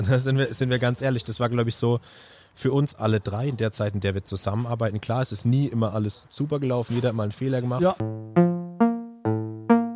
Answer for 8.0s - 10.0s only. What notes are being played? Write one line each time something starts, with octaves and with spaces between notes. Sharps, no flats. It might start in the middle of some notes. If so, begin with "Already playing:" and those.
Already playing: A2
F3
A#3
A2
A#3